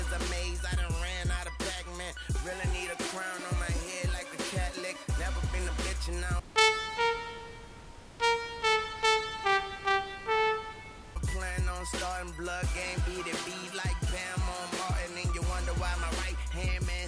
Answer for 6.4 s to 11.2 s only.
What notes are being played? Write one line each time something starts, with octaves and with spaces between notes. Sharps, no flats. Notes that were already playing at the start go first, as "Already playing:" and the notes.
A4
A#4
A#4
A4
A4
G4
G4
A4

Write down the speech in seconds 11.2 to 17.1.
I'm planning on starting blood game. Beat it, beat like Bam on Martin. And you wonder why my right hand man